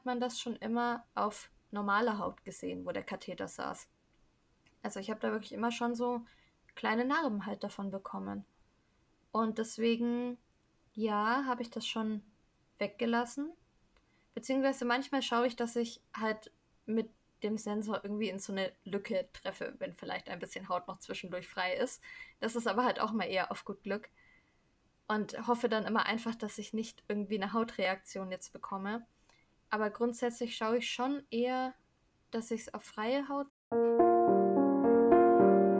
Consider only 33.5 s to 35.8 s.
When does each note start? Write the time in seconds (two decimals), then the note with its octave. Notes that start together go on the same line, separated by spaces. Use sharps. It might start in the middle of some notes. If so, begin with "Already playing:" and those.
33.72 A#3
33.99 F4
34.28 G3
34.56 C#4
34.84 A#3
35.12 F4
35.39 G3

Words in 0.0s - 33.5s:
man das schon immer auf normale Haut gesehen, wo der Katheter saß. Also ich habe da wirklich immer schon so kleine Narben halt davon bekommen. Und deswegen, ja, habe ich das schon weggelassen. Beziehungsweise manchmal schaue ich, dass ich halt mit dem Sensor irgendwie in so eine Lücke treffe, wenn vielleicht ein bisschen Haut noch zwischendurch frei ist. Das ist aber halt auch mal eher auf gut Glück. Und hoffe dann immer einfach, dass ich nicht irgendwie eine Hautreaktion jetzt bekomme. Aber grundsätzlich schaue ich schon eher, dass ich es auf freie Haut